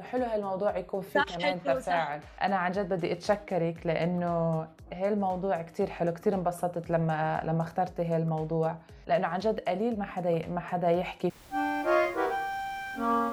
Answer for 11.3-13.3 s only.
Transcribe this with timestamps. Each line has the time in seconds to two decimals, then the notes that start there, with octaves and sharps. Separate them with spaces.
11.53 D4 G5
11.85 F4 C#5 D#5 F5
12.16 E4 F#4 G4 A#4 B4
12.30 G5
12.96 A#3 C#4